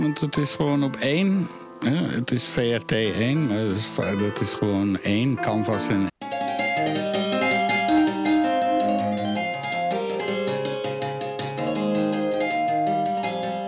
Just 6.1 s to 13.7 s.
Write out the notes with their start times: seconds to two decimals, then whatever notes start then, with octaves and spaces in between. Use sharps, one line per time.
6.21 C#4
6.31 C#5 F5
6.41 C#4
6.48 G5
6.59 C#4 C#5 F5
6.77 D#3
6.86 D#5 G5
6.95 G3
7.13 G3 D#5 G5
7.32 C4
7.41 F5 G#5
7.51 G3
7.69 G3 F5 G#5
7.88 D#4
7.97 G5 A#5
8.07 G3
8.25 D#4 F5 G#5
8.44 C4
8.61 C4
8.80 G#2
8.88 C#5
8.98 G#2 D#5
9.12 F5
9.17 G#2
9.25 G5
9.35 F2 F5 G#5
9.54 C#3
9.63 F5 G#5
9.72 F2
9.91 G3 G4 A#4
10.10 F2
10.19 G#4 C5
10.28 G3
10.47 C#3
10.65 C#4
10.84 C#3
11.02 C#3
11.21 C#3
11.39 C#3
11.58 D#2 C5
11.67 C#5
11.75 G#3 G#4 C5
11.95 D#3
12.12 D#2 G#4 C5
12.31 D#3 G5
12.40 F5 G#5
12.50 D#2
12.68 D#3
12.87 G3
13.05 G3
13.17 A#5
13.23 F2 F5 G#5
13.43 G3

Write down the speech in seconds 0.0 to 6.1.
Want het is gewoon op één. Het is VRT 1, maar dat is, dat is gewoon één. Canvas en